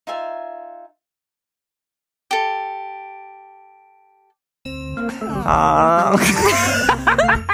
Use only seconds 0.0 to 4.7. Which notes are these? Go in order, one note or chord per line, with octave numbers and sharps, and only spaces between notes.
D#4 F4 E5 G#5
G4 A4